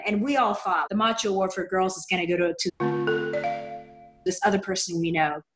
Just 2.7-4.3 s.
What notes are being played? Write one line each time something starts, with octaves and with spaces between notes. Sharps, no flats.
D3 A3 C4 F4
A4
D5
F5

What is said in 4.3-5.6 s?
this other person we know.